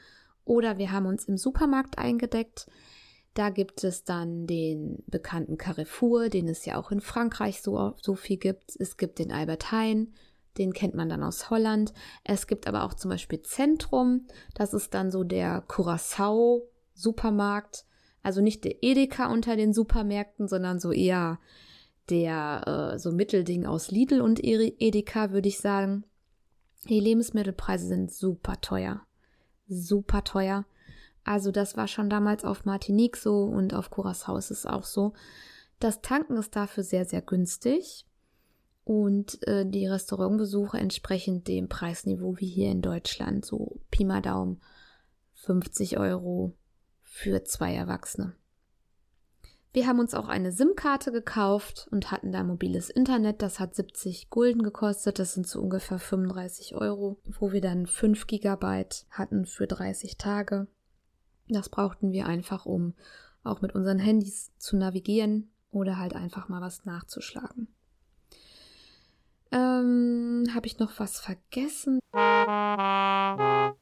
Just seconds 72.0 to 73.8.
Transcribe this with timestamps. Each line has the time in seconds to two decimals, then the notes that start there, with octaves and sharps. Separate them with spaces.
72.15 G#3 A#4
72.46 G#3
72.77 G3
73.38 C3 G#4